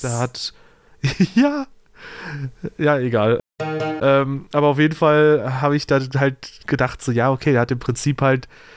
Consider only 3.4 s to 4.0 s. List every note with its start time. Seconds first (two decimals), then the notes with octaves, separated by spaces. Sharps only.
3.60 D#3
3.80 D#3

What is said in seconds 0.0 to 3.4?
Der hat ja, ja, egal.